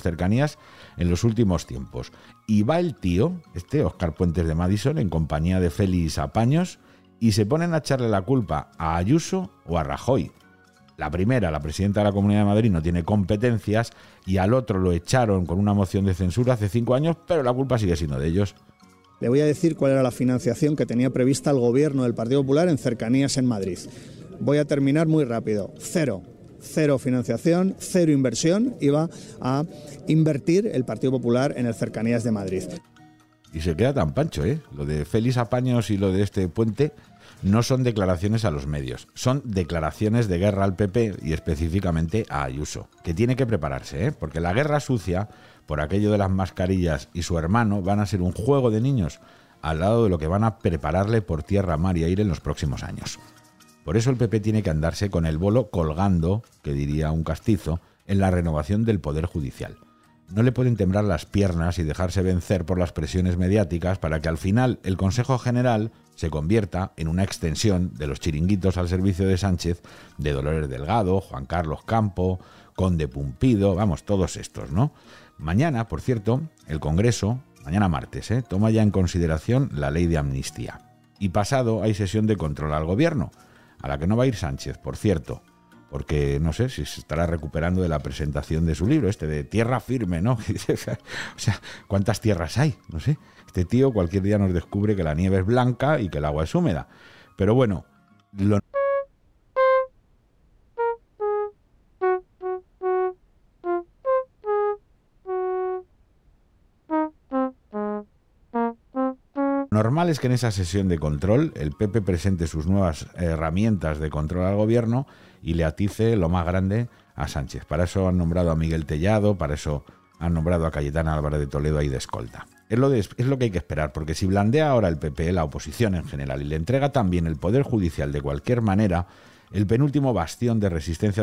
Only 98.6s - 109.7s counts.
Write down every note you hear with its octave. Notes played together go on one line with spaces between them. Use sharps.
C#5
C5
A#4
G#4
F#4
F#4
F#4
F4
C5
G#4
F#4
D#4
C4
G#3
A#3
C4
C#4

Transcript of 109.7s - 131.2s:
normal es que en esa sesión de control el PP presente sus nuevas herramientas de control al gobierno y le atice lo más grande a Sánchez. Para eso han nombrado a Miguel Tellado, para eso han nombrado a Cayetana Álvarez de Toledo ahí de escolta. Es lo, es lo que hay que esperar, porque si blandea ahora el PP, la oposición en general, y le entrega también el Poder Judicial de cualquier manera, el penúltimo bastión de resistencia